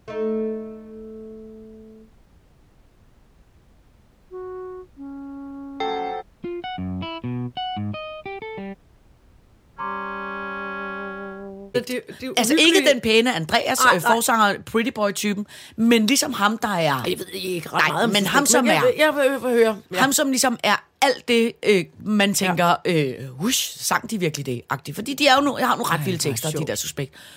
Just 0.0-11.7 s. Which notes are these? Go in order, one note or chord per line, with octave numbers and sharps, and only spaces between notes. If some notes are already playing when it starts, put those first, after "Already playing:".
A3 D#4
F#4
C#4
F3 F#3 A3 A4 G5
F4
F#5
F#2
E4
B2
F#5
G#2
D#5
G4
A4
G3
G3 C#4 A#5 C6 D6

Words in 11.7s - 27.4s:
Altså, det- det er altså ikke den pæne Andreas, Nej, øh, forsanger, pretty boy-typen, men ligesom ham, der er... Jeg ved ikke ret Nej, meget men ham, som jeg, er- vil- Jeg vil, jeg vil høre. Ja. Ham, som ligesom er alt det, øh, man tænker, øh, hush, sang de virkelig det? -agtigt. Fordi de er jo nu, jeg har nogle ret vilde tekster, de der suspekt.